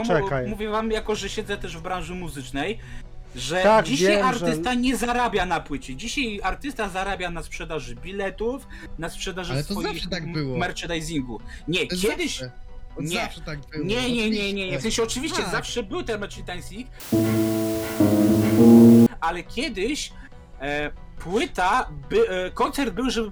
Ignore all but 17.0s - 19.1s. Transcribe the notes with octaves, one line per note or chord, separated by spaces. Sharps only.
A2
G#2
A2
A#2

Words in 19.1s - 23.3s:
ale kiedyś e, płyta, by, e, koncert był, żeby